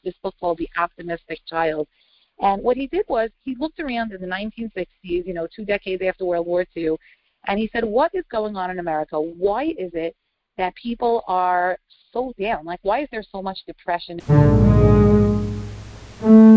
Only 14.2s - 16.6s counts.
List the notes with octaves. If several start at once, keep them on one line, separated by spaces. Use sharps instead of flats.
A#1 G#2 D3
G#3
A3